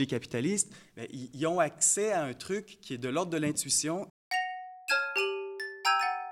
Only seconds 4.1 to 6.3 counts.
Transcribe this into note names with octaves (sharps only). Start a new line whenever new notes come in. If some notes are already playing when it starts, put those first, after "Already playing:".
F#5 A#6 C#7 F7
C#5 A5 F6 G#6 D#7 E7
G4 A5 D#7 F#7
A6
G5 A#5 E6 G6 G#6 D#7
F#5 A6 D#7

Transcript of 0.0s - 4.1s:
les capitalistes, ben, ils, ont accès à un truc qui est de l'ordre de l'intuition,